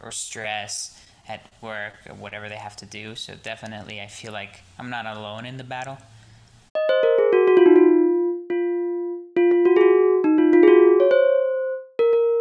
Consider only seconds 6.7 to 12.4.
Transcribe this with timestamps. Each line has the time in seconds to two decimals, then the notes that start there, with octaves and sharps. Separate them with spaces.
6.75 D#5
6.89 C5
7.03 A#4
7.18 G#4
7.33 F#4
7.48 F#4
7.57 F4
7.66 D#4
7.76 F4
8.50 F4
9.37 F4
9.51 F4
9.65 F#4
9.76 G#4
9.81 F#4
10.24 D#4
10.38 F4
10.53 F4
10.63 G#4
10.68 F#4
11.00 C#5
11.11 C5
11.99 A#4
12.13 A#4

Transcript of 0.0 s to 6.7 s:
or stress at work or whatever they have to do. So definitely, I feel like I'm not alone in the battle.